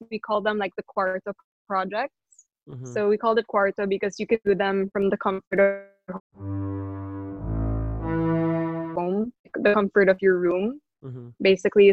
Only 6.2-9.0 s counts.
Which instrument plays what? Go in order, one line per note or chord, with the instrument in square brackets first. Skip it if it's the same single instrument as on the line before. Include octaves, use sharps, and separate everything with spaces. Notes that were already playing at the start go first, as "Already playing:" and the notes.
[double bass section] G2
A1
E3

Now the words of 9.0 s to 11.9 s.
home, the comfort of your room, Mhm. basically.